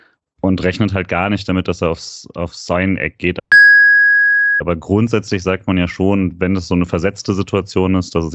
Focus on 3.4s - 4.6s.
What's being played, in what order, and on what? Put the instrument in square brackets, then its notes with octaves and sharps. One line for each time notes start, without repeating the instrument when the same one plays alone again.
[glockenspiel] G#6